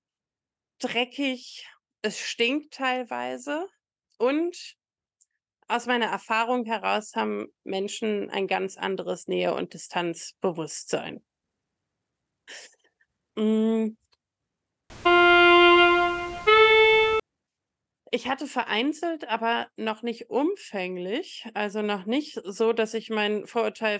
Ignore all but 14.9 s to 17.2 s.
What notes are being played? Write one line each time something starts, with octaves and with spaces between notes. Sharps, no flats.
F4
A4